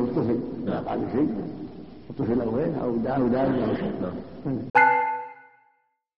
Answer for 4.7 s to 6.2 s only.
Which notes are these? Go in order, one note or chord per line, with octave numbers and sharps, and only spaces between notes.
B4 G#5 A5 F#6 C7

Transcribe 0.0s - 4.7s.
الطفل. لا قال شيء. الطفل أو غيره أو دعاء أو دعاء نعم.